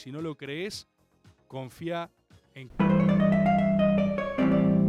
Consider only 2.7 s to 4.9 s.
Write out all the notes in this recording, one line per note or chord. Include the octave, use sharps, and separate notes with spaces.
G2 E3 A3 B4
C5
C#5
D5
D#5
E5
F5
E5
D#5
D5
C#5
A2 E3 G3 C4 D5
D5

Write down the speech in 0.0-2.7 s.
si no lo crees, confía en